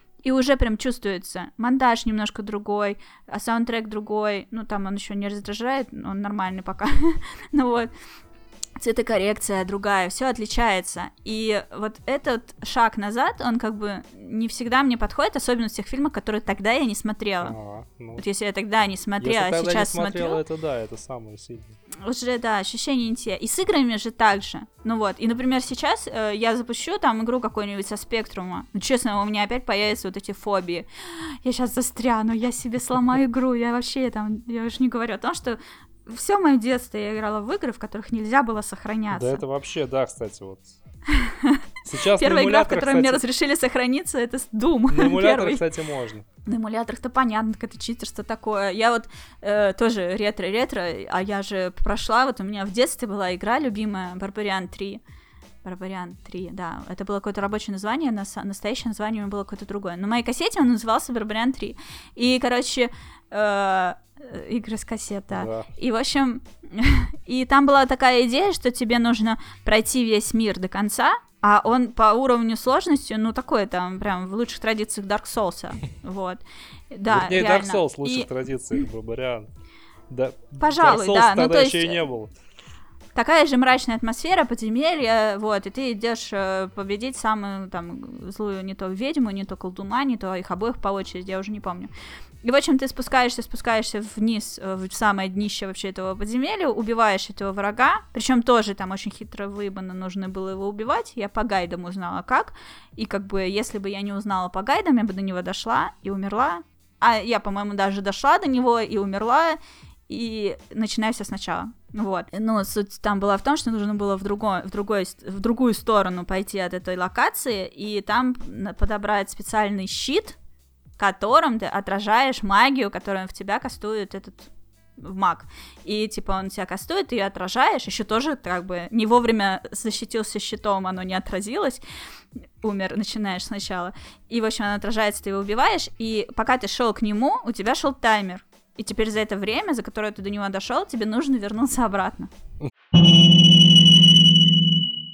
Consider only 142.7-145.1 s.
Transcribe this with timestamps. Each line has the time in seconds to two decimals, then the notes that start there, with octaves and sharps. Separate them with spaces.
142.94 E3 F#3 A#3 F#7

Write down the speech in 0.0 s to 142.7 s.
и уже прям чувствуется. Монтаж немножко другой, а саундтрек другой, ну там он еще не раздражает, он нормальный пока, ну вот. Цветокоррекция другая, все отличается. И вот этот шаг назад, он как бы не всегда мне подходит, особенно в тех фильмах, которые тогда я не смотрела. А, ну, вот если я тогда не смотрела, а сейчас не смотрела, смотрю... это да, это самое сильное. Уже, да, ощущения не те. И с играми же так же. Ну вот, и, например, сейчас э, я запущу там игру какую-нибудь со спектрума. Ну, честно, у меня опять появятся вот эти фобии. Я сейчас застряну, я себе сломаю игру, я вообще там, я уже не говорю о том, что все мое детство я играла в игры, в которых нельзя было сохраняться. Да это вообще, да, кстати, вот. Сейчас Первая игра, в которой кстати... мне разрешили сохраниться, это Doom. На эмуляторе, кстати, можно. На эмуляторах-то понятно, как это читерство такое. Я вот э, тоже ретро-ретро, а я же прошла, вот у меня в детстве была игра любимая, Barbarian 3. Барбариан 3, да. Это было какое-то рабочее название, на настоящее название у него было какое-то другое. На моей кассете он назывался Барбариан 3. И, короче, игры с кассет, да. И, в общем, и там была такая идея, что тебе нужно пройти весь мир до конца, а он по уровню сложности, ну, такой там, прям в лучших традициях Dark Souls. Вот. Да, Вернее, реально. Dark Souls в лучших и... традициях Барбариан. Да, Пожалуй, Dark Souls да. ну, то есть... еще и не было такая же мрачная атмосфера, подземелья, вот, и ты идешь э, победить самую там злую не то ведьму, не то колдуна, не то их обоих по очереди, я уже не помню. И, в общем, ты спускаешься, спускаешься вниз, э, в самое днище вообще этого подземелья, убиваешь этого врага, причем тоже там очень хитро выебано, нужно было его убивать, я по гайдам узнала как, и как бы, если бы я не узнала по гайдам, я бы до него дошла и умерла, а я, по-моему, даже дошла до него и умерла, и начинаю все сначала. Вот. Ну, суть там была в том, что нужно было в, другой, в, другой, в другую сторону пойти от этой локации, и там подобрать специальный щит, которым ты отражаешь магию, которую в тебя кастует этот маг. И типа он тебя кастует, ты ее отражаешь, еще тоже как бы не вовремя защитился щитом, оно не отразилось, умер, начинаешь сначала. И, в общем, оно отражается, ты его убиваешь, и пока ты шел к нему, у тебя шел таймер. И теперь за это время, за которое ты до него дошел, тебе нужно вернуться обратно.